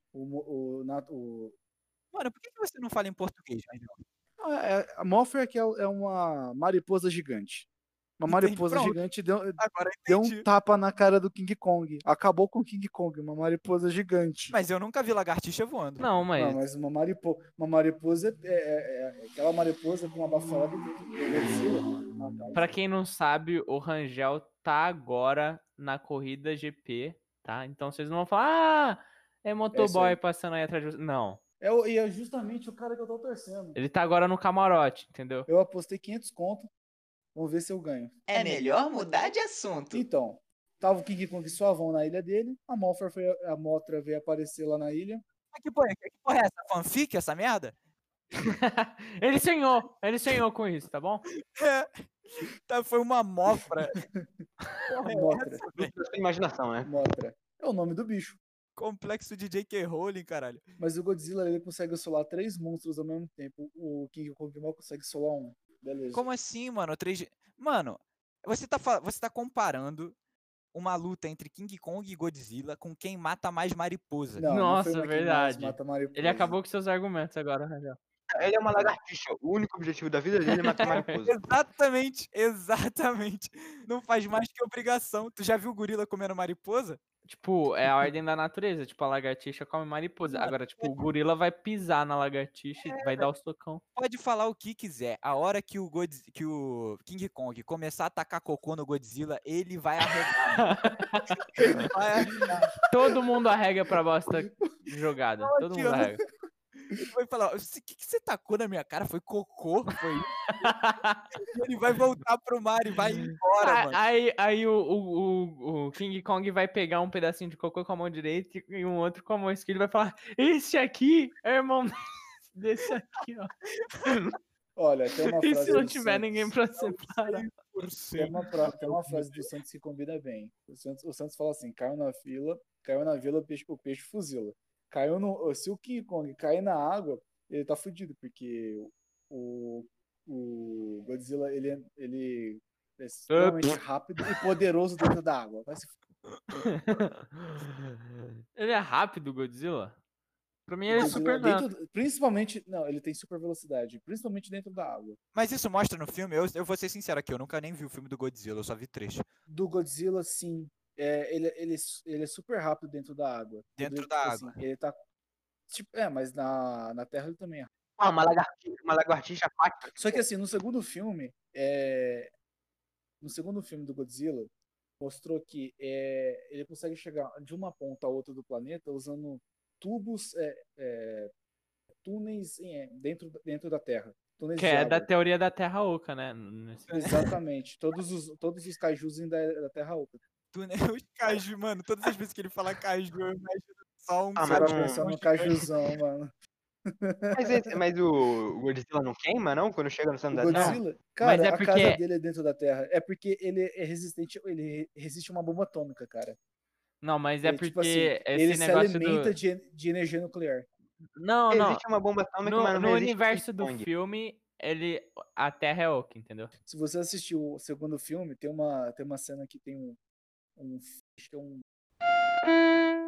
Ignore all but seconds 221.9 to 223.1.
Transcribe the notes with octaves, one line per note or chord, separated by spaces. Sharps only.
F5
E4